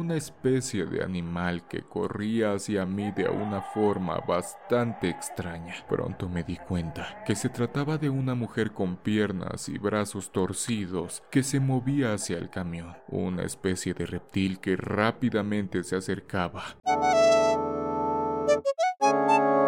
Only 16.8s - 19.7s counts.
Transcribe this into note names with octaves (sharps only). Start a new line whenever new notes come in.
E2 D3 A3 D4 A4 F#5
F#5
E5
D5
C#5
E5
F#5
D3 A3 C#4 G#4 C#5 G#5
A5